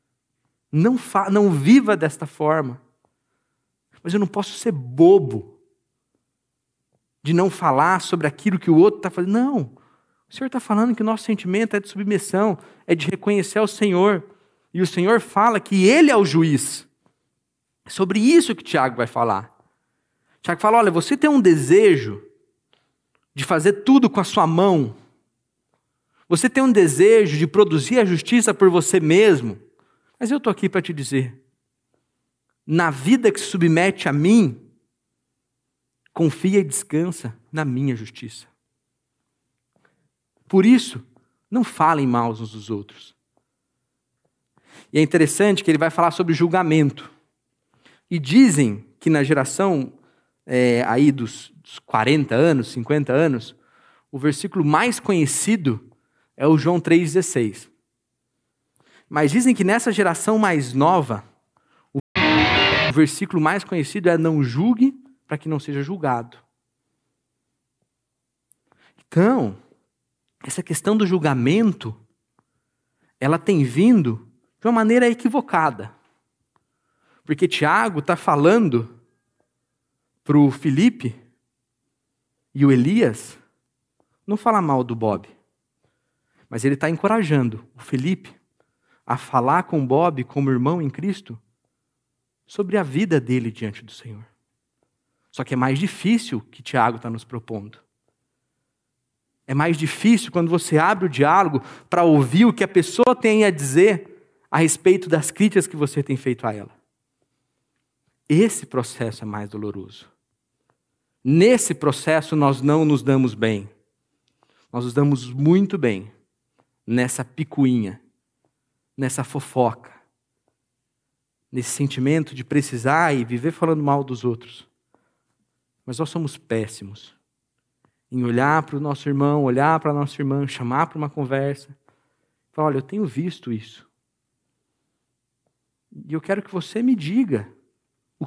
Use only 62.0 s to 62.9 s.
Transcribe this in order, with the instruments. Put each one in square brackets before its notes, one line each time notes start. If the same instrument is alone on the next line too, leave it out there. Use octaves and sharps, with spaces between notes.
[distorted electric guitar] A#2 [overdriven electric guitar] F#3 D#4
[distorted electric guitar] E2 [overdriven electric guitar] A#2 F#5
[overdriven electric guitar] G3 D4 [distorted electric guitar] B4 A#5
[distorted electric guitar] D#3 [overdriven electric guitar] D5 D#5